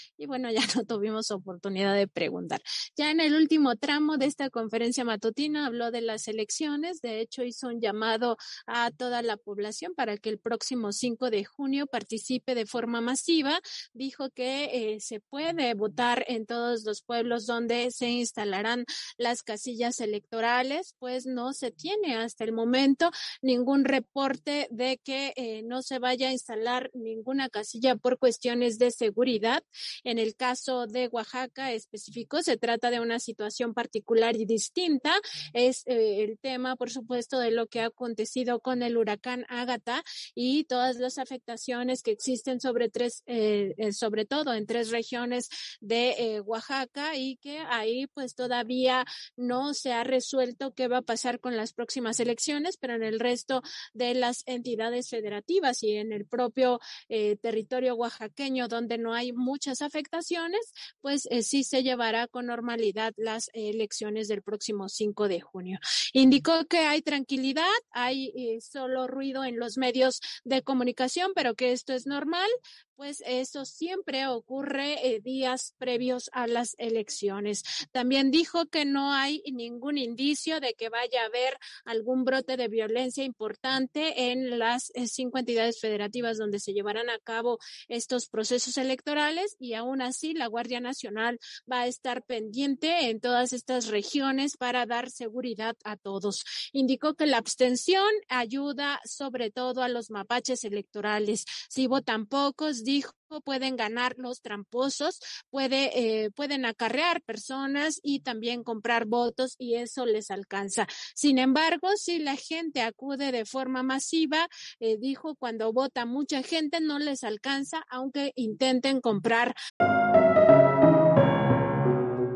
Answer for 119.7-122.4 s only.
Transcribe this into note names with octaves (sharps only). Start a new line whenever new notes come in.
G#1 F5
F#2 E5
D#5
C#3 E5
E3 D#5
C#2 C#5
C#2
B2
B2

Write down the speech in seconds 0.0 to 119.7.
y bueno, ya no tuvimos oportunidad de preguntar. Ya en el último tramo de esta conferencia matutina habló de las elecciones de hecho, hizo un llamado a toda la población para que el próximo 5 de junio participe de forma masiva. Dijo que eh, se puede votar en todos los pueblos donde se instalarán las casillas electorales, pues no se tiene hasta el momento ningún reporte de que eh, no se vaya a instalar ninguna casilla por cuestiones de seguridad. En el caso de Oaxaca específico, se trata de una situación particular y distinta. Es eh, el tema por supuesto, de lo que ha acontecido con el huracán Ágata y todas las afectaciones que existen sobre tres, eh, eh, sobre todo en tres regiones de eh, Oaxaca y que ahí pues todavía no se ha resuelto qué va a pasar con las próximas elecciones, pero en el resto de las entidades federativas y en el propio territorio oaxaqueño donde no hay muchas afectaciones, pues sí se llevará con normalidad las elecciones del próximo 5 de junio. Indicó que hay tranquilidad, hay eh, solo ruido en los medios de comunicación, pero que esto es normal, pues eso siempre ocurre eh, días previos a las elecciones. También dijo que no hay ningún indicio de que vaya a haber algún brote de violencia importante en las eh, cinco entidades federativas donde se llevarán a cabo estos procesos electorales y aún así la Guardia Nacional va a estar pendiente en todas estas regiones para dar seguridad a todos. Indicó que la abstención ayuda sobre todo a los mapaches electorales. Si votan pocos, dijo pueden ganar los tramposos, puede, eh, pueden acarrear personas y también comprar votos y eso les alcanza. Sin embargo, si la gente acude de forma masiva, eh, dijo, cuando vota mucha gente no les alcanza, aunque intenten comprar